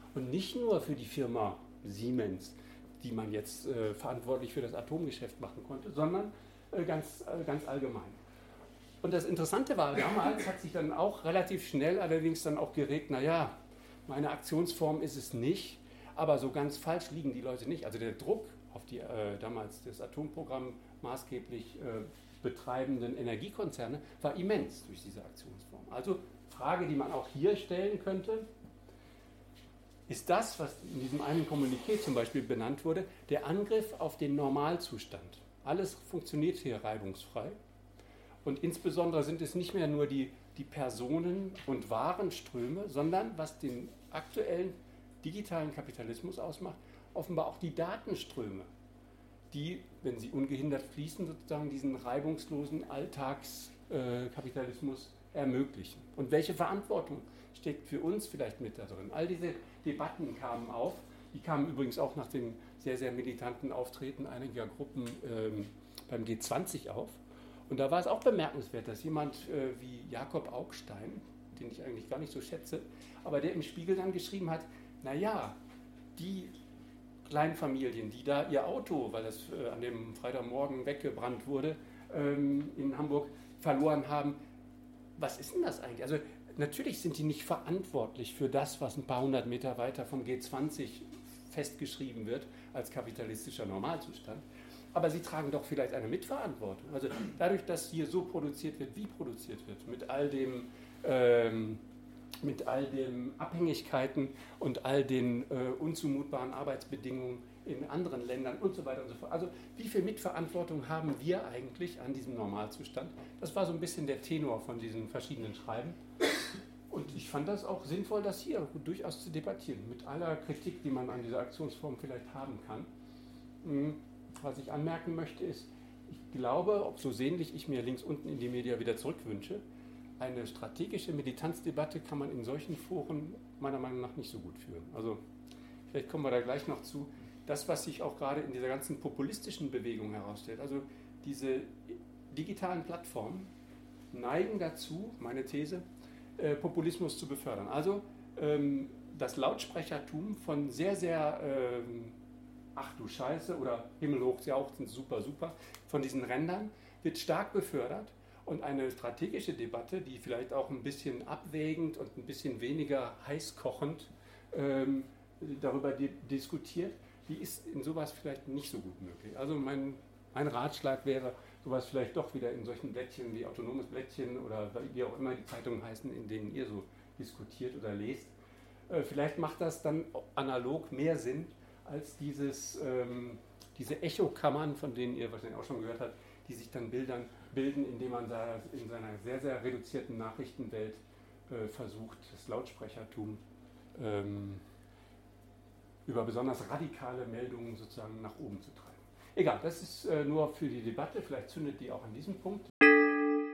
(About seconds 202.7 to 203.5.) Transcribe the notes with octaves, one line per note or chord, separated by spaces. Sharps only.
D4 A4 B6